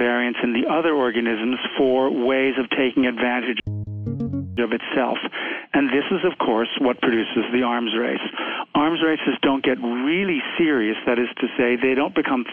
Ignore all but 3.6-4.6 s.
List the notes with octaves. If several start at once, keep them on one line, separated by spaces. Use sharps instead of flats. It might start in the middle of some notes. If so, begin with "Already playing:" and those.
G#2
G#2
C#3 A#3
A#3
F#2
C#4